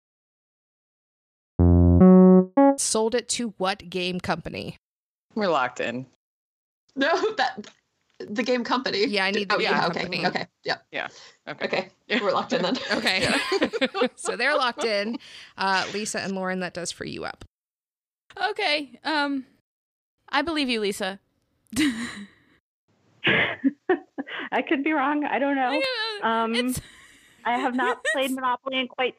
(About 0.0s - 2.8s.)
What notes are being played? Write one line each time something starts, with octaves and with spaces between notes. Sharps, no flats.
F2
F#3
C#4